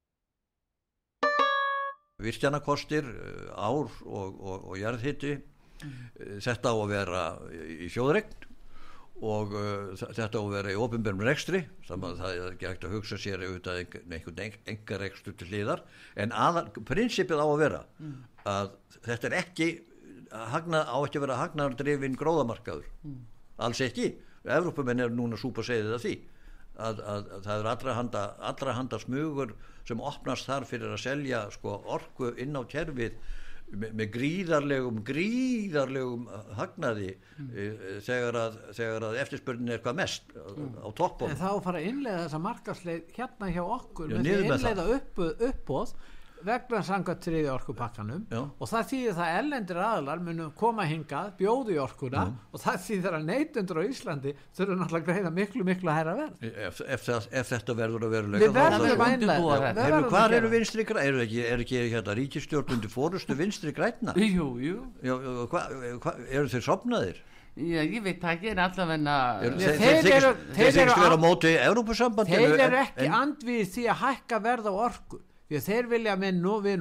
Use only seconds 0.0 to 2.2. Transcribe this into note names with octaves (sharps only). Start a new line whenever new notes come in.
D5
C#5